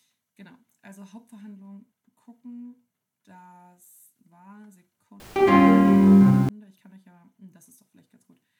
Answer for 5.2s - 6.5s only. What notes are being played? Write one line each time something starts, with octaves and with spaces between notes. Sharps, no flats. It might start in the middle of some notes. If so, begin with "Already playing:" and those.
G4
G2 C#4 F4
A#3
G3
G2
C3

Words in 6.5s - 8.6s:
Ich kann euch ja, hm, das ist doch vielleicht ganz gut.